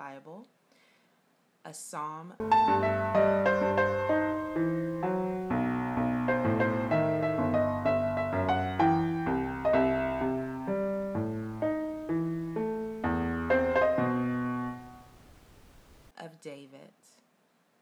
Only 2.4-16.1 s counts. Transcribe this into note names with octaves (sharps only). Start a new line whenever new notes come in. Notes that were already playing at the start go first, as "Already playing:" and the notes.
Already playing: G1 A3
A5
G2
E5
G3 D#5
C5
G2
C5
D#4
E3
F#3
B1
B1
C5
A2
C5
D#3 E5
E5
G1
D#5
G1 E5
E5
F#2
F#5
E3 G5
C2
D#5
C2 E5
C3
G3
A2
D#4
E3
A3
E2
C4 C5
C5
D#5
B2